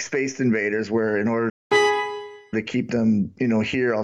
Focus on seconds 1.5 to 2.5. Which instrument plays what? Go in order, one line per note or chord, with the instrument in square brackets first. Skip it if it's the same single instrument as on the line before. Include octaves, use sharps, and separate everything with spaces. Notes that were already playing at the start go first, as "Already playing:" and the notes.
[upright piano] G#4 [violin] B5